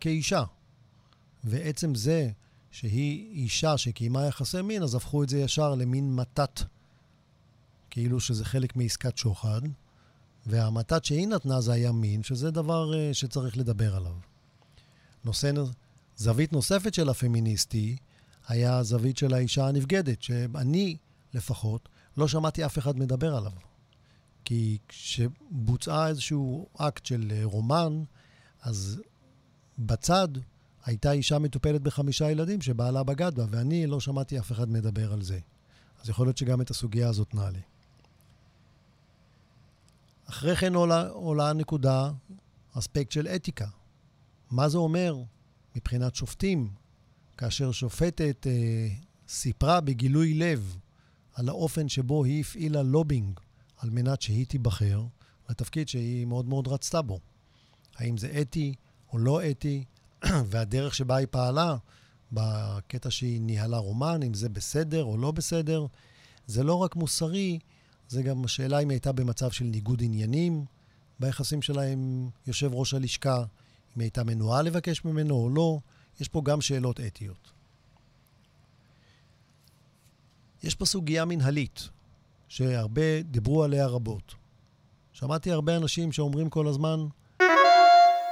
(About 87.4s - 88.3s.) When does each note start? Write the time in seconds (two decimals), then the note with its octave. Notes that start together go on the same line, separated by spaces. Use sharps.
87.41 F#4
87.48 E4
87.56 C#5
87.64 F5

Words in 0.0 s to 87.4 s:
כאישה. ועצם זה שהיא אישה שקיימה יחסי מין, אז הפכו את זה ישר למין מתת, כאילו שזה חלק מעסקת שוחד, והמתת שהיא נתנה זה היה מין, שזה דבר uh, שצריך לדבר עליו. נושא, זווית נוספת של הפמיניסטי היה זווית של האישה הנבגדת, שאני לפחות לא שמעתי אף אחד מדבר עליו. כי כשבוצעה איזשהו אקט של אה, רומן, אז בצד הייתה אישה מטופלת בחמישה ילדים שבעלה בגד בה, ואני לא שמעתי אף אחד מדבר על זה. אז יכול להיות שגם את הסוגיה הזאת נעלה. אחרי כן עולה, עולה הנקודה, אספקט של אתיקה. מה זה אומר מבחינת שופטים, כאשר שופטת אה, סיפרה בגילוי לב על האופן שבו היא הפעילה לובינג על מנת שהיא תיבחר לתפקיד שהיא מאוד מאוד רצתה בו. האם זה אתי או לא אתי, והדרך שבה היא פעלה, בקטע שהיא ניהלה רומן, אם זה בסדר או לא בסדר, זה לא רק מוסרי, זה גם השאלה אם היא הייתה במצב של ניגוד עניינים ביחסים שלה עם יושב ראש הלשכה, אם היא הייתה מנועה לבקש ממנו או לא, יש פה גם שאלות אתיות. יש פה סוגיה מנהלית, שהרבה דיברו עליה רבות. שמעתי הרבה אנשים שאומרים כל הזמן